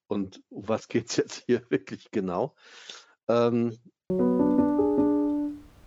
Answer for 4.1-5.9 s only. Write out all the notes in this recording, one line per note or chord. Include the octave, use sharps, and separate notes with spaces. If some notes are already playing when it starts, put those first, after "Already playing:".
Already playing: F#3
B3
D4
D4
G#4
D4